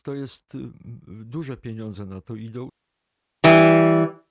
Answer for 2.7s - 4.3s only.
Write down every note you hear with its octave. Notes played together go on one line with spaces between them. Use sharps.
E3 G3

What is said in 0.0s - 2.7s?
To jest y, duże pieniądze na to idą.